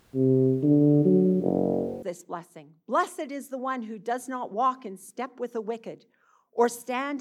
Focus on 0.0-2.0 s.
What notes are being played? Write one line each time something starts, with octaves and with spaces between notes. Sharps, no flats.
C3
D3
F#3
F#1